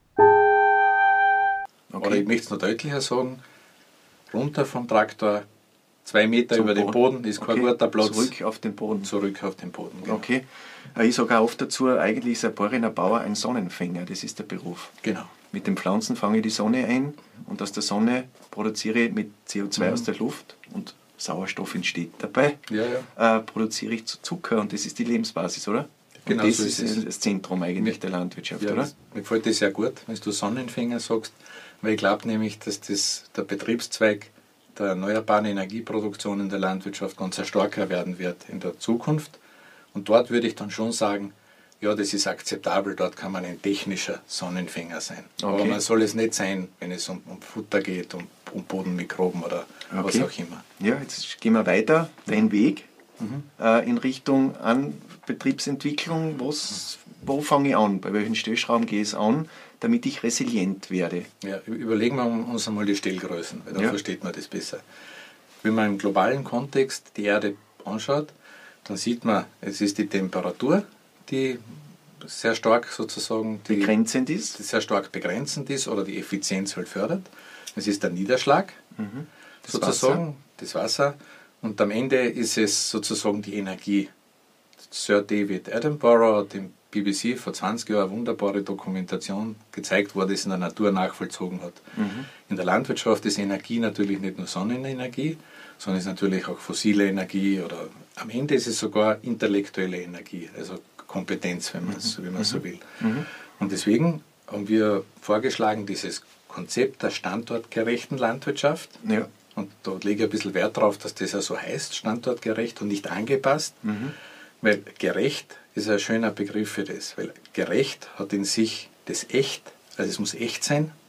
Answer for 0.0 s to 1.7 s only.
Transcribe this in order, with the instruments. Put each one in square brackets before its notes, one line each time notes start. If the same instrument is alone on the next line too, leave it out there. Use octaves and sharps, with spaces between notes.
[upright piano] G#4 A5 [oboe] G5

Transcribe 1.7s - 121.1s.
Okay. Oder ich möchte es noch deutlicher sagen, runter vom Traktor zwei Meter über den Boden ist kein okay. guter Platz. Zurück auf den Boden. Zurück auf den Boden. Genau. Okay. Ich sage auch oft dazu, eigentlich ist ein Bohrener Bauer ein Sonnenfänger, das ist der Beruf. Genau. Mit den Pflanzen fange ich die Sonne ein und aus der Sonne produziere ich mit CO2 mhm. aus der Luft und Sauerstoff entsteht dabei, ja, ja. Äh, produziere ich Zucker und das ist die Lebensbasis, oder? Genau und das so ist, ist das Zentrum eigentlich mir, der Landwirtschaft, ja, oder? Mir gefällt das sehr gut, wenn du Sonnenfänger sagst, weil ich glaube nämlich, dass das der Betriebszweig der erneuerbaren Energieproduktion in der Landwirtschaft ganz starker werden wird in der Zukunft. Und dort würde ich dann schon sagen, ja, das ist akzeptabel, dort kann man ein technischer Sonnenfänger sein. Okay. Aber man soll es nicht sein, wenn es um, um Futter geht, um, um Bodenmikroben oder okay. was auch immer. Ja, jetzt gehen wir weiter, dein Weg mhm. äh, in Richtung an Betriebsentwicklung. Was, wo fange ich an? Bei welchen Stellschrauben gehe ich an, damit ich resilient werde? Ja, überlegen wir uns einmal die Stellgrößen, weil dann ja. versteht man das besser. Wenn man im globalen Kontext die Erde anschaut, dann sieht man, es ist die Temperatur, die sehr stark sozusagen die, begrenzend ist. sehr stark begrenzend ist oder die Effizienz halt fördert. Es ist der Niederschlag, mhm. das sozusagen, Wasser. das Wasser. Und am Ende ist es sozusagen die Energie. Sir David Attenborough hat im BBC vor 20 Jahren eine wunderbare Dokumentation gezeigt, wo er das in der Natur nachvollzogen hat. Mhm. In der Landwirtschaft ist Energie natürlich nicht nur Sonnenenergie, sondern ist natürlich auch fossile Energie oder am Ende ist es sogar intellektuelle Energie, also Kompetenz, wenn man, mhm. wenn man so will. Mhm. Und deswegen haben wir vorgeschlagen, dieses Konzept der standortgerechten Landwirtschaft. Ja. Und da lege ich ein bisschen Wert darauf, dass das ja so heißt, standortgerecht und nicht angepasst. Mhm. Weil gerecht ist ein schöner Begriff für das. Weil gerecht hat in sich das echt, also es muss echt sein.